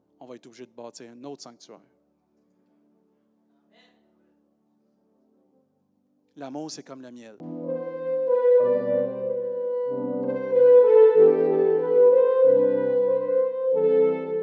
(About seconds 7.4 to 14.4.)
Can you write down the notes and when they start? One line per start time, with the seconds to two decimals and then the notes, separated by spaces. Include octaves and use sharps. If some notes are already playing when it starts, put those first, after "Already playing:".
Already playing: E3 B3 D4
7.63 C5
8.27 B4
8.59 B2 G3 C4 D5
8.92 C5
9.23 B4
9.87 C3 G3 B3 D4
10.20 C5
10.51 B4
10.83 A4
11.16 E3 B3 D4 G4
11.48 A4
11.79 B4
12.12 C5
12.43 C3 G3 D4 B4
13.07 C5
13.71 E3 G3 C4 A4